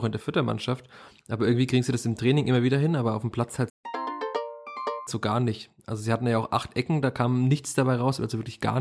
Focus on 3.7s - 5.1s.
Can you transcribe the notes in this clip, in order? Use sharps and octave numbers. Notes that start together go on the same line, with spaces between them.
A#5
C4 E4 C6
D4 F4
A4 C5
A#4 D5
D6
C6
A#4 D5